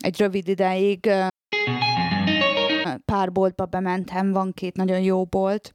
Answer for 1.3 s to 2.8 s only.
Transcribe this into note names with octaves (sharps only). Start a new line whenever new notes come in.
G#4
B2
G#5
F2
G2
D#4
C#5
A#4
D#4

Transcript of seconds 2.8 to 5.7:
pár boltba bementem, van két nagyon jó bolt.